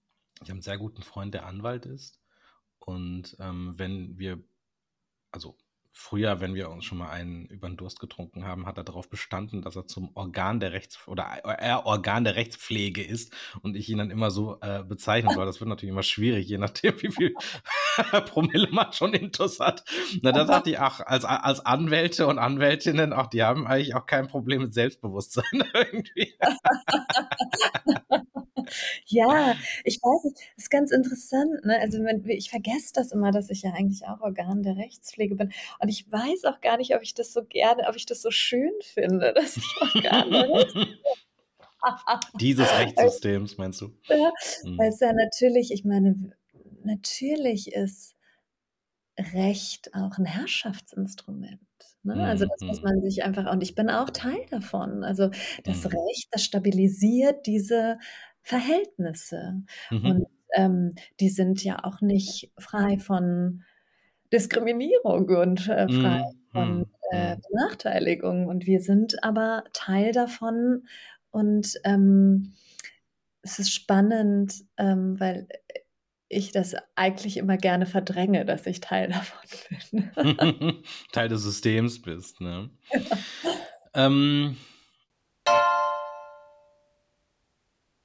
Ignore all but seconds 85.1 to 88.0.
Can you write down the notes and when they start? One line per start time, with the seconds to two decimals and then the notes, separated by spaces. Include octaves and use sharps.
85.46 D5 F5 A5 C6 F6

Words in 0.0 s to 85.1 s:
ich habe einen sehr guten Freund, der Anwalt ist. Und ähm, wenn wir, also früher, wenn wir uns schon mal einen über den Durst getrunken haben, hat er darauf bestanden, dass er zum Organ der Rechts oder er Organ der Rechtspflege ist und ich ihn dann immer so äh, bezeichnen soll. Das wird natürlich immer schwierig, je nachdem, wie viel Promille man schon intus hat. Na, da dachte ich, ach, als, als Anwälte und Anwältinnen, auch die haben eigentlich auch kein Problem mit Selbstbewusstsein irgendwie. Ja, ich weiß nicht, das ist ganz interessant, ne? Also, wenn ich vergesse das immer, dass ich ja eigentlich auch Organ der Rechtspflege bin. Und ich weiß auch gar nicht, ob ich das so gerne ob ich das so schön finde, dass ich Organ der Rechtspflege Dieses Rechtssystems, meinst du? Ja, Mhm. weil es ja natürlich ich meine, natürlich ist Recht auch ein Herrschaftsinstrument, ne? Also, Mhm, das muss mhm. man sich einfach und ich bin auch Teil davon. Also, das Mhm. Recht, das stabilisiert diese Verhältnisse. Mhm. Und, ähm, die sind ja auch nicht frei von Diskriminierung und, äh, frei Mhm, von, mhm, äh, mhm. Benachteiligung. Und wir sind aber Teil davon und, ähm, es ist spannend, ähm, weil, ich das eigentlich immer gerne verdränge, dass ich Teil davon bin. Teil des Systems bist, ne? Ähm,